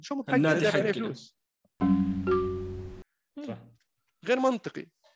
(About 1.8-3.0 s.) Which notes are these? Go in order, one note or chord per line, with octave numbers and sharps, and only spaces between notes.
F#2 F#3 G3 C#4
F#4 D6